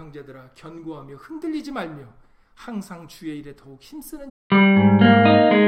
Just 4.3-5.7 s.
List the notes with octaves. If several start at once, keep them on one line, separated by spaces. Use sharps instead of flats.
G3
G#2
A#3
D#4
G#3